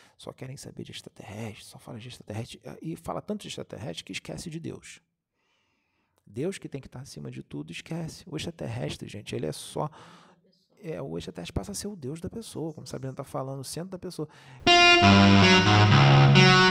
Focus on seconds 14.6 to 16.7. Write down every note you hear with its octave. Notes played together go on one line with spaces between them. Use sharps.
F4
G2
F#3
G#2
C#2
F#3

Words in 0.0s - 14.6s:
só querem saber de extraterrestre, só fala de extraterrestre e fala tanto de extraterrestre que esquece de Deus. Deus que tem que estar acima de tudo, esquece. O extraterrestre, gente, ele é só é, o extraterrestre passa a ser o Deus da pessoa, como Sabrina está falando, o centro da pessoa.